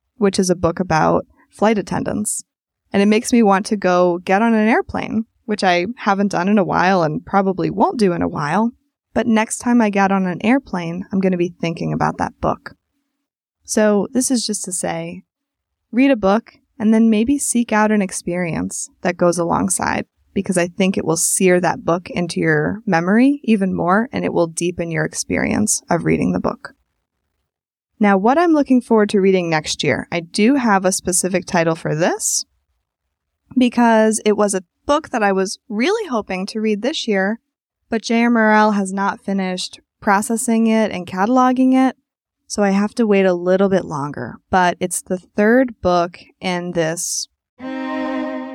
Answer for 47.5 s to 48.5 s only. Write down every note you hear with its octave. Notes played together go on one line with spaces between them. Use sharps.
C4 D#4